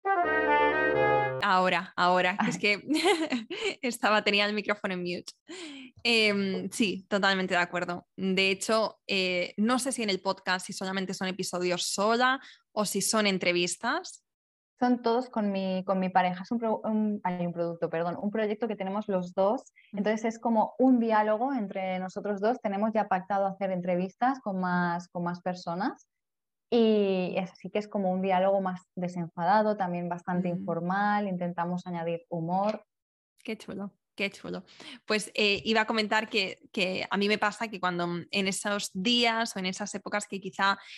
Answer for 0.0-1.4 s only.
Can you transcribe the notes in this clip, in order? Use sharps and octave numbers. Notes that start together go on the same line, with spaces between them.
G4
F4
D2 D#4
D4
D2
D#4
C3 G#4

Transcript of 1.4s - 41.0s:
Ahora, ahora. Es que estaba, tenía el micrófono en mute. Em, sí, totalmente de acuerdo. De hecho, eh, no sé si en el podcast si solamente son episodios sola o si son entrevistas. Son todos con mi, con mi pareja. Es un, hay un producto, perdón, un proyecto que tenemos los dos. Entonces es como un diálogo entre nosotros dos. Tenemos ya pactado hacer entrevistas con más, con más personas. Y así que es como un diálogo más desenfadado, también bastante mm. informal, intentamos añadir humor. Qué chulo. Qué chulo. Pues eh, iba a comentar que, que, a mí me pasa que cuando en esos días o en esas épocas que quizá